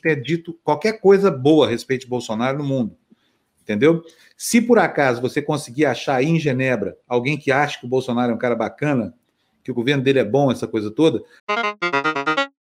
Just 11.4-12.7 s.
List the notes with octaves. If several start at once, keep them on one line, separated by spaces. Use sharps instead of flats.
G#3
A#3
G#3
F3
C#3
D#3
C#3
D#3
C#4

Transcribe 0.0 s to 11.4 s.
tenha dito qualquer coisa boa a respeito de Bolsonaro no mundo. Entendeu? Se por acaso você conseguir achar aí em Genebra alguém que acha que o Bolsonaro é um cara bacana, que o governo dele é bom, essa coisa toda,